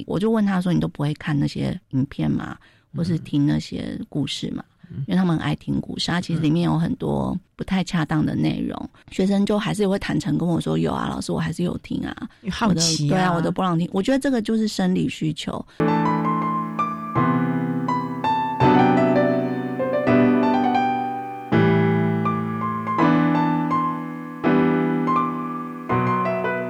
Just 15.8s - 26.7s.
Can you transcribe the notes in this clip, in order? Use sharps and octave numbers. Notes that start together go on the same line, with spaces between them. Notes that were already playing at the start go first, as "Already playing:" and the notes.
Already playing: E3 A3 D4
A5
B5
C6
C6
D6
C3 E3 B3 C6
B5
A5
C3 F#3 B3 D4 A5
F#5
G5
E5
D5
C5
D5
B2 G3 B3 D4 E5
A5
G5
F#5
G5
A2 E3 G3
D6
C6
C6
E3 B3 D4 B5
A5
C6
E3 G3 B3 D4
C6
D6
B2 F#3 B3 C6
C6
E5
B4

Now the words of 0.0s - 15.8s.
我就问他说：“你都不会看那些影片吗？或是听那些故事吗？”因为他们很爱听故事，它其实里面有很多不太恰当的内容，学生就还是会坦诚跟我说：“有啊，老师，我还是有听啊，好奇对啊，我都不让听。”我觉得这个就是生理需求，